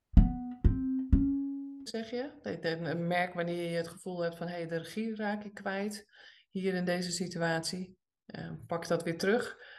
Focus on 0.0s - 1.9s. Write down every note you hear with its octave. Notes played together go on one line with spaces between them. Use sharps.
B3
C4
C#4